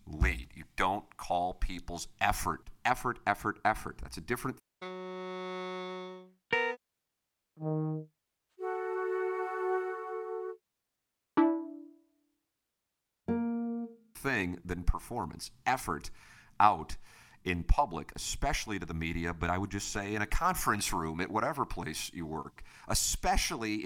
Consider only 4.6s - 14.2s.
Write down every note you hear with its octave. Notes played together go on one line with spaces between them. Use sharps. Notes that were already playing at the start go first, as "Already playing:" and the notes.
F#3
B3 A#4
D#3
F#4 A4
D4 E4
A#3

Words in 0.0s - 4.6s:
lead. You don't call people's effort, effort, effort, effort. That's a different